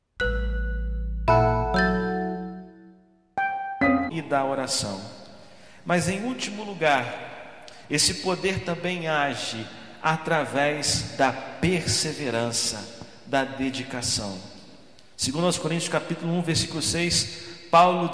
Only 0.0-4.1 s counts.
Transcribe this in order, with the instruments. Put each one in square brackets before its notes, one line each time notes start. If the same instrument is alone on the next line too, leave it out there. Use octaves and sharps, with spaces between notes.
[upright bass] A1 G3 [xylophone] B4 F#6
[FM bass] A#2 [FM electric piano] E4 A4 F#5 [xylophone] B5
[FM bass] F#3 [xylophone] E6 G6 A6
[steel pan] G5
[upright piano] C4 B6 [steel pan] C#4 F5 D#6